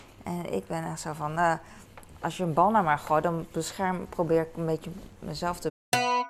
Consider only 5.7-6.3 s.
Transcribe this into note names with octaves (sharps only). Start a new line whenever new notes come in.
B3